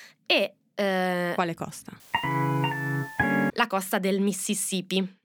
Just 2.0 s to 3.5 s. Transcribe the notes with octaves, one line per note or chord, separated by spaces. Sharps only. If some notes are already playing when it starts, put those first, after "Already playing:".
A#5
C#3 E3 B5
A#5
A5
D3 G3 A#3 C#4 G#5